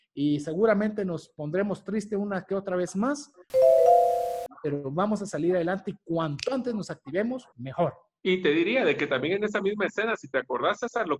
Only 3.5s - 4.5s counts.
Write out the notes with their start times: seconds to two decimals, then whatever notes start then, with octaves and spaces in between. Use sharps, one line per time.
3.54 C5
3.62 E5
3.70 C#5
3.78 B4
3.86 F5